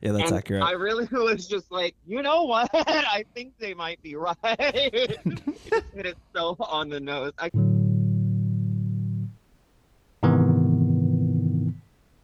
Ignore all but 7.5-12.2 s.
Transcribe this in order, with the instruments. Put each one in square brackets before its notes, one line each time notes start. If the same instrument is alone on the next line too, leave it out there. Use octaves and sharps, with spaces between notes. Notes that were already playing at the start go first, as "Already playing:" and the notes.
[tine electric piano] A2 D3 F#3
G#2 C3 D#3 E3 B3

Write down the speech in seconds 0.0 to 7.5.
that's And accurate. I really was just like, you know what? I think they might be right. it it so on the nose. I